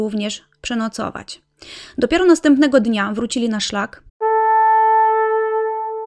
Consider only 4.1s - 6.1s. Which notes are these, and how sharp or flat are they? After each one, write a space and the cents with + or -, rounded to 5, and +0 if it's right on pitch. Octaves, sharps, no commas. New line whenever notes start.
A4 +0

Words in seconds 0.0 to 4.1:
również przenocować. Dopiero następnego dnia wrócili na szlak